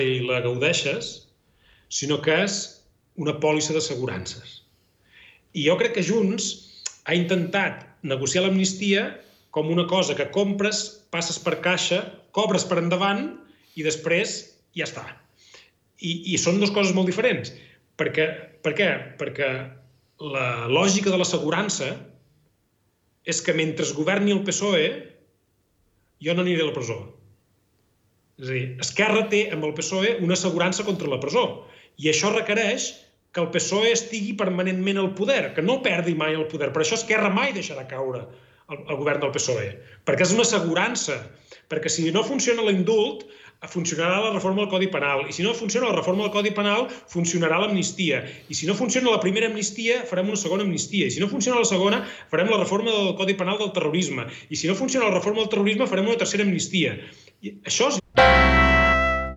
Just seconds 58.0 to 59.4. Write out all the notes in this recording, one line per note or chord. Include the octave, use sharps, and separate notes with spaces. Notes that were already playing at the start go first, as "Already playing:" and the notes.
C2 F#3 A3 E4 C5 E5 F5 G5